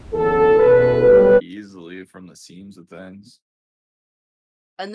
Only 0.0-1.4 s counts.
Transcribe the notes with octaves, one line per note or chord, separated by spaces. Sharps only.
F#1 E2 D3 F#3 A4
F#1 E2 B2 B4
B1 A2 G3 B4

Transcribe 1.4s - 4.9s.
easily from the seams of things. and